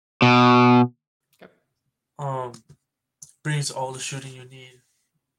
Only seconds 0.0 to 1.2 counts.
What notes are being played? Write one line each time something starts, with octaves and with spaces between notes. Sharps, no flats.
B2